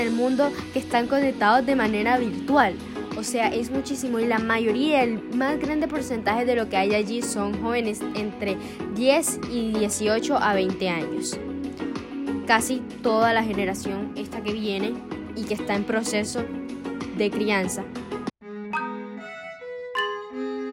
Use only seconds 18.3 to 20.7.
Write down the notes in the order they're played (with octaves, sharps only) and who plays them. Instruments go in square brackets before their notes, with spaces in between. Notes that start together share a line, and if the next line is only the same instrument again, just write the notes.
[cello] G#3
[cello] G#3 B3 [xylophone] A#5 D#6 G6
[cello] E5 F#5
B4
[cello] G#4 [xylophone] C6 A6 F#7
[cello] C4 G#4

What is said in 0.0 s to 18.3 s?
el mundo que están conectados de manera virtual. O sea, es muchísimo y la mayoría, el más grande porcentaje de lo que hay allí son jóvenes entre 10 y 18 a 20 años. Casi toda la generación esta que viene y que está en proceso de crianza